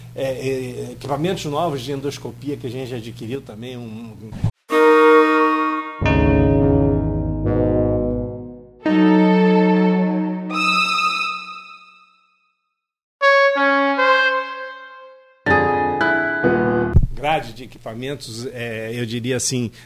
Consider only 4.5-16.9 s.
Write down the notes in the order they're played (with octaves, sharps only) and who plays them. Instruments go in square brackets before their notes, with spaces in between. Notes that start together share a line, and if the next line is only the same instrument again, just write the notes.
[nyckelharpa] D#4 [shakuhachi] A#4 [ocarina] C#6
[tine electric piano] G#1 D#4 [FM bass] D2 [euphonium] C#3
[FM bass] E2
[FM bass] G#2 [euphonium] B2
[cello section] F#3 [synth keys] D#4 [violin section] A4
[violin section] D#6 E6
[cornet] C#5
C#4
C5
[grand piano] F2 A6 [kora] D3 G#4
[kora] E4 [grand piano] F#6
[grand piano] D#1 A#2 B3